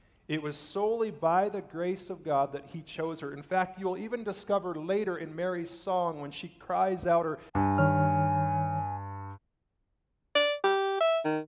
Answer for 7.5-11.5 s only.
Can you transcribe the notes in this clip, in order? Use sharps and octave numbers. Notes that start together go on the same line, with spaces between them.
G2 G#5
D#3 C#5 F6
D5
G4
E5
D#3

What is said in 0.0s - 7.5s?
It was solely by the grace of God that he chose her. In fact, you will even discover later in Mary's song when she cries out or